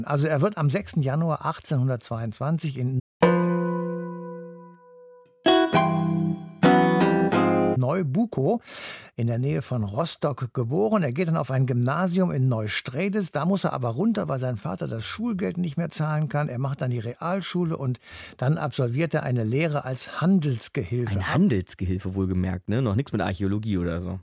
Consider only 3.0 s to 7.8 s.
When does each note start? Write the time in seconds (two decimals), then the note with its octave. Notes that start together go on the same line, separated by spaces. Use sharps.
3.22 F3 B4
5.46 E4 F#4
5.73 G2 E3 G5 C6
6.63 E3 F#3 B3 C#4 F#4
7.00 F2 E3 G3
7.32 G#2 F3 G#3 C4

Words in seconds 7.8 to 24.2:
Neubukow in der Nähe von Rostock geboren. Er geht dann auf ein Gymnasium in Neustredes. Da muss er aber runter, weil sein Vater das Schulgeld nicht mehr zahlen kann. Er macht dann die Realschule und dann absolviert er eine Lehre als Handelsgehilfe. Ein Handelsgehilfe wohlgemerkt, ne? Noch nichts mit Archäologie oder so.